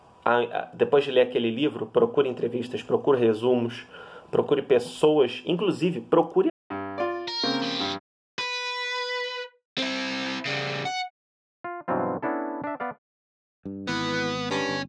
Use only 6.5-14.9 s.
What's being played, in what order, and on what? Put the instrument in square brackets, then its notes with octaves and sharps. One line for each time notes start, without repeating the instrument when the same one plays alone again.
[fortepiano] G2
F4 D5
[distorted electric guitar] A#4
[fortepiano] C#3 A#3 C4
[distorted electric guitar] F3 G4
[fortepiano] G2
[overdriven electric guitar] B4
C4 E4
C#3 G3
F#5
[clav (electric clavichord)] F4
G2 B2 E3 F#3 C4 F4
B3 C#4 D4 E4 A4
D4 E5
B3 D5 F5
[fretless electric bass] G2
[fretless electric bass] G#1 [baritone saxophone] E3 [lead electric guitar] B3
[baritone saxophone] G2 [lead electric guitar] C#4
[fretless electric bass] G1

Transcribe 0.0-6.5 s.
Depois de ler aquele livro, procure entrevistas, procure resumos, procure pessoas, inclusive procure